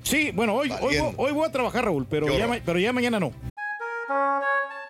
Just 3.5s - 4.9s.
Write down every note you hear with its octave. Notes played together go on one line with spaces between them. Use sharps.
G#5
A#4
C#4
C#5
A5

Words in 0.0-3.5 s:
Sí, bueno, hoy, hoy, hoy voy a trabajar, Raúl, pero ya, pero ya mañana no.